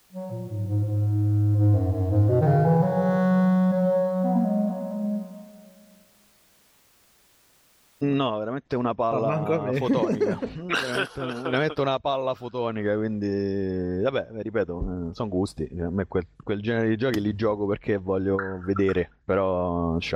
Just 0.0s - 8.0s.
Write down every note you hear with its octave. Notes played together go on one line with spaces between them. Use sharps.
F#3
A#2
G#2
G#2
G#2
G#2
F#2
F#2
G#2
B2
D#3
C#3
E3
F#3
F#3
B3
A#3
G#3
F#3
G#3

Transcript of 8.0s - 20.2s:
No, veramente una palla fotonica. veramente, veramente una palla fotonica. Quindi, vabbè, ripeto, sono gusti. A me quel, quel genere di giochi li gioco perché voglio vedere, però non ce